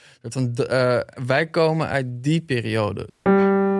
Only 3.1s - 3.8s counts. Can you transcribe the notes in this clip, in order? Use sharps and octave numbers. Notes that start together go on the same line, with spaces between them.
G3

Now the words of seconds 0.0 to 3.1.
Dat dan, eh, wij komen uit die periode.